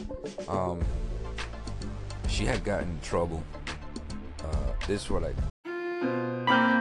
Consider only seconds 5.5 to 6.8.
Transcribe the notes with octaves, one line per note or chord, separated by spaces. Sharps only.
F4
B2 C5
A#3 C4 A#5 B5 D6 F6 G6